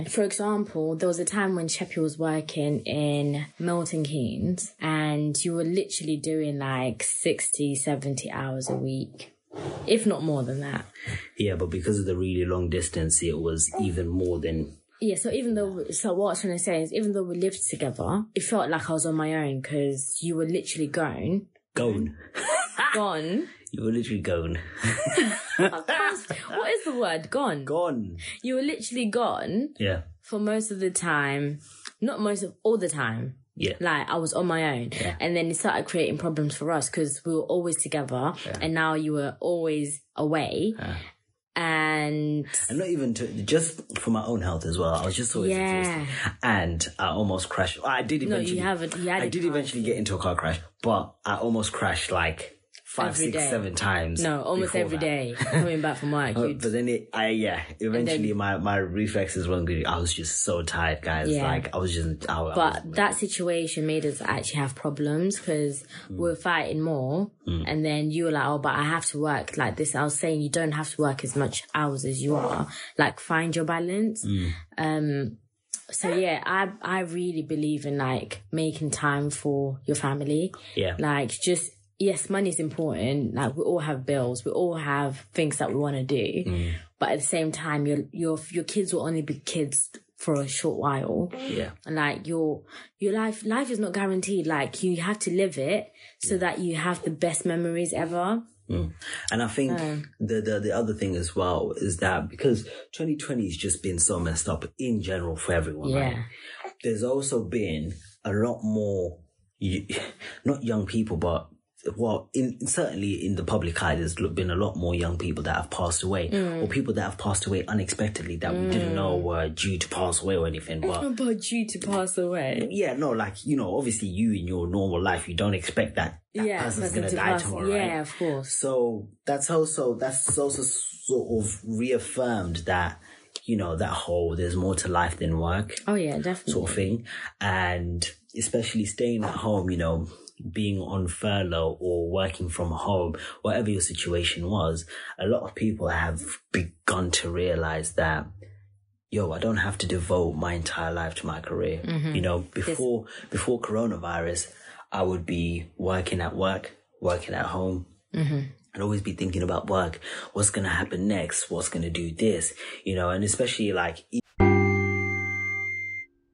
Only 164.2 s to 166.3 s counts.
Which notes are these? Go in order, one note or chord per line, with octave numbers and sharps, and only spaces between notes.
G2 C#4 F4 G4 C7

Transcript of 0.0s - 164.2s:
For example, there was a time when Sheppy was working in Milton Keynes and you were literally doing like 60, 70 hours a week. If not more than that. Yeah, but because of the really long distance, it was even more than Yeah, so even though, so what I was trying to say is, even though we lived together, it felt like I was on my own because you were literally gone, gone. gone. You were literally gone. what is the word? Gone. Gone. You were literally gone Yeah. for most of the time, not most of all the time. Yeah. Like I was on my own, and then it started creating problems for us because we were always together, and now you were always away, and And not even to, just for my own health as well. I was just always Yeah. exhausted. And I almost crashed. I did eventually. No, you haven't- you I did eventually get into a car crash, but I almost crashed like five, Every six, day. seven times. no, almost every that. day coming back from work. But then it, I, yeah, eventually my, my reflexes weren't good. I was just so tired, guys. Yeah. Like, I was just, I, I was- But that situation made us actually have problems because we mm. were fighting more. Mm. And then you were like, oh, but I have to work like this. I was saying you don't have to work as much hours as you are. Like find your balance. Mm. Um, so yeah, I, I really believe in like making time for your family. yeah. Like just, yes, money is important. Like we all have bills. We all have things that we want to do. Mm. But at the same time, your, your, your kids will only be kids for a short while yeah. and like your your life life is not guaranteed like you have to live it so that you have the best memories ever mm. And I think um, the, the the other thing as well is that because 2020 has just been so messed up in general for everyone, right? yeah There's also been a lot more, not young people, but well, in certainly in the public eye, there's been a lot more young people that have passed away, or mm. people that have passed away unexpectedly that we didn't know mm. were due to pass away or anything. But about you to pass away. Yeah, no, like you know, obviously you in your normal life, you don't expect that that yeah person's gonna to die pass- tomorrow, yeah right? of course. So that's also that's also sort of reaffirmed that you know that whole there's more to life than work oh yeah definitely. sort of thing, and especially staying at home, you know, being on furlough or working from home, whatever your situation was, a lot of people have begun to realize that. Yo, I don't have to devote my entire life to my career. Mm-hmm. You know, before before coronavirus, I would be working at work, working at home, mm-hmm. And always be thinking about work. What's going to happen next? What's going to do this? You know, and especially like,